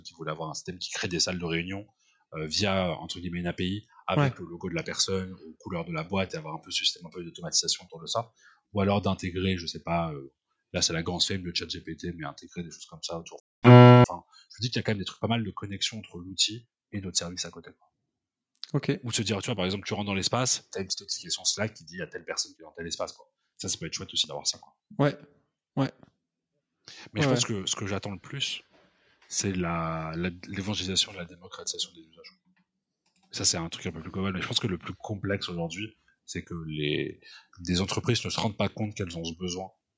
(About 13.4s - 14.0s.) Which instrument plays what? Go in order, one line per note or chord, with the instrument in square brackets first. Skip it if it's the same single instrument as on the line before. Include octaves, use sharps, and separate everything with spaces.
[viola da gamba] B2